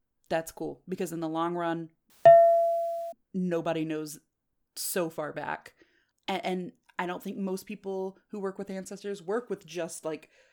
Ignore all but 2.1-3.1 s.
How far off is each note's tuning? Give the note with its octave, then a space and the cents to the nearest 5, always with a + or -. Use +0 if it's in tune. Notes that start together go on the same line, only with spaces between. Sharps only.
E5 +40